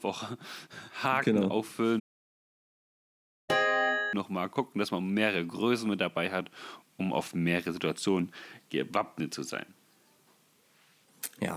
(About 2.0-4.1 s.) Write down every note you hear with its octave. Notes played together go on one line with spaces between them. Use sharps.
C4 G#4 D#5 G#6 F#7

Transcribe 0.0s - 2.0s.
Woche, Haken genau. auffüllen,